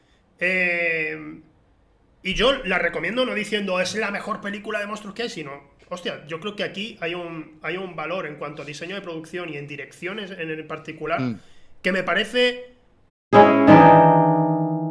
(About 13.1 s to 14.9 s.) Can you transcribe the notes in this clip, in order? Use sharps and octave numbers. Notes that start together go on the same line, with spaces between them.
G#3 C#4 E4 G#4
D#3 E3 D4 D#4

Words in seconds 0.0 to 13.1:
Eh, y yo la recomiendo no diciendo es la mejor película de monstruos que hay, sino, hostia, yo creo que aquí hay un, hay un valor en cuanto a diseño de producción y en direcciones en el particular Mm. que me parece